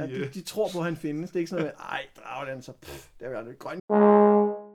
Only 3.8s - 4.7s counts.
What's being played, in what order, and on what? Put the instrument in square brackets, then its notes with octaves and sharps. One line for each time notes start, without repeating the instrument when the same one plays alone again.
[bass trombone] G#3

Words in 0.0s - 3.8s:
Ja, de, øh, de tror på, at han findes. Det er ikke sådan noget med, ej, Dragland, så pff, det er jo aldrig grøn